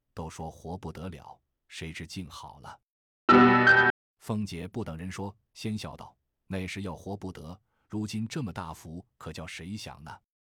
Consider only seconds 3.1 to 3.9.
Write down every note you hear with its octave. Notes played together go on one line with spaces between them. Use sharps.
B2 G3 B3 E6
G6